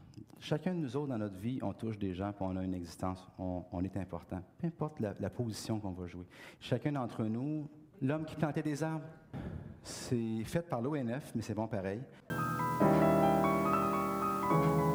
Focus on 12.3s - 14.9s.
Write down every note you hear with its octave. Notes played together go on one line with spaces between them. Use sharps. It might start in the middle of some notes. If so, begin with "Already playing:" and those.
Already playing: E1 E2 D#3 A#3 E4 E6 G6
D#6
B5
D#2 D#3 G3 C#4 E4 D#5
E5
G5
C#6
D#6
E6
D#6
C#6
D#6
B5
D#2 C#3 E3 G#3 C#4 C#6
B5